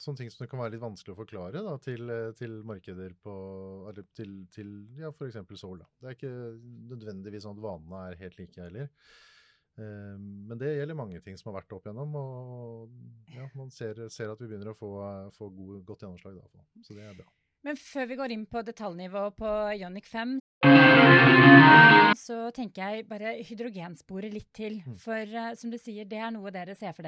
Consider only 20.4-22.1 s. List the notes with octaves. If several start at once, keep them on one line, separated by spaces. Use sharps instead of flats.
C#3 C5
D#3
C3
C#3 A#4
F4
C3
F#4
C3 F4
C#3
D#3 D#4
G#3
A#3
G#3 D#4